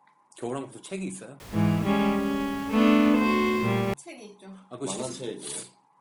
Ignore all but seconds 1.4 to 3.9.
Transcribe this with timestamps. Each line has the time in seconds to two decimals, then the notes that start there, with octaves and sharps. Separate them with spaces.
1.52 G#2 E3
1.84 G3 G#3 C#4
2.17 C#4
2.70 A3 B3 D4
3.18 F#4 C5
3.62 A#2 G3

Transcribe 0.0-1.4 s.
겨울왕국도 책이 있어요?